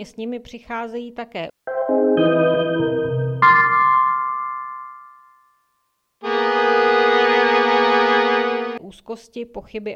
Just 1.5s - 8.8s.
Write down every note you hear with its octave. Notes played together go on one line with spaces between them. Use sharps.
C5 E5 G5
C4 D#4 G#4
E3 E4 B4 D#5 D#6 G6
G6
C3 A#4
C6 D6 F6 A6 C7
A#3 B3 G#4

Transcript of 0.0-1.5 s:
s nimi přicházejí také